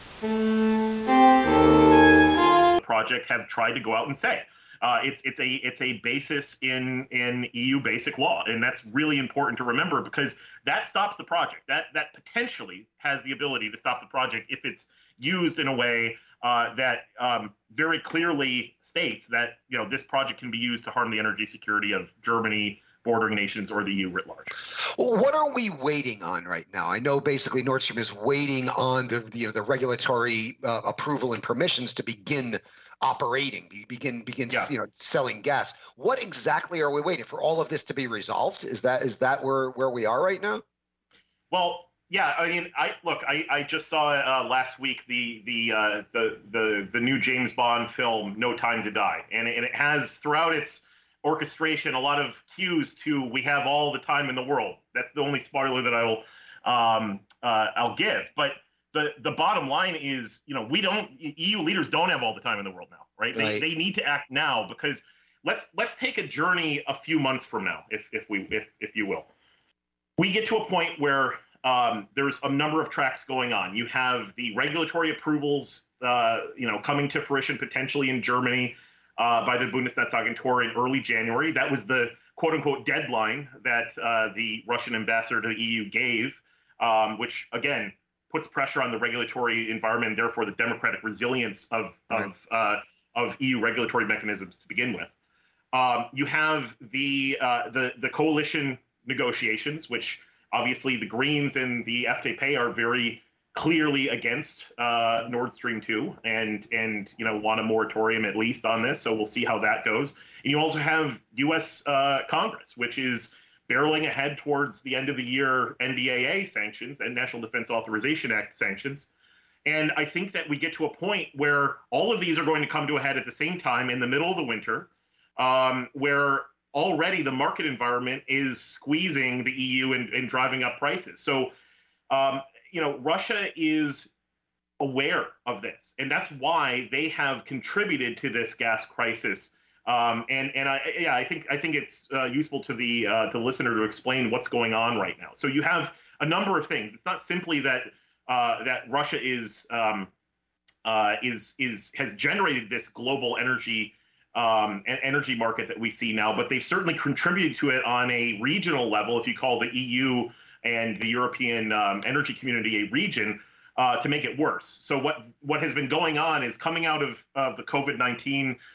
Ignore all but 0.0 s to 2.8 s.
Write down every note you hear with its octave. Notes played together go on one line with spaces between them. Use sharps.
A3
C4 G4
D#2 A4
G#5
F4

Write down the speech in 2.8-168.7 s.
project have tried to go out and say. Uh, it's it's a it's a basis in in EU basic law, and that's really important to remember because that stops the project. That that potentially has the ability to stop the project if it's used in a way uh, that um, very clearly states that you know this project can be used to harm the energy security of Germany, bordering nations or the EU writ large. Well, what are we waiting on right now? I know basically Nord Stream is waiting on the you know, the regulatory uh, approval and permissions to begin operating, begin begin yeah. you know selling gas. What exactly are we waiting for? All of this to be resolved? Is that is that where where we are right now? Well, yeah, I mean, I look, I, I just saw uh, last week the the, uh, the the the new James Bond film, No Time to Die, and and it has throughout its orchestration a lot of cues to we have all the time in the world. That's the only spoiler that I will um, uh, I'll give. But the the bottom line is, you know, we don't EU leaders don't have all the time in the world now, right? right. They they need to act now because let's let's take a journey a few months from now, if if we if if you will. We get to a point where um, there's a number of tracks going on. You have the regulatory approvals, uh, you know, coming to fruition potentially in Germany uh, by the Bundesnetzagentur in early January. That was the quote unquote deadline that uh, the Russian ambassador to the EU gave, um, which again puts pressure on the regulatory environment and therefore the democratic resilience of, right. of, uh, of EU regulatory mechanisms to begin with. Um, you have the, uh, the, the coalition negotiations, which Obviously, the Greens and the FDP are very clearly against uh, Nord Stream 2 and and you know want a moratorium at least on this. So we'll see how that goes. And you also have U.S. Uh, Congress, which is barreling ahead towards the end of the year NDAA sanctions and National Defense Authorization Act sanctions. And I think that we get to a point where all of these are going to come to a head at the same time in the middle of the winter, um, where already the market environment is squeezing the EU and, and driving up prices. So, um, you know, Russia is aware of this, and that's why they have contributed to this gas crisis. Um, and and I yeah I think I think it's uh, useful to the uh, the listener to explain what's going on right now. So you have a number of things. It's not simply that uh, that Russia is um, uh, is is has generated this global energy um, energy market that we see now, but they've certainly contributed to it on a regional level. If you call the EU and the European um, energy community a region, uh, to make it worse. So what what has been going on is coming out of, of the COVID nineteen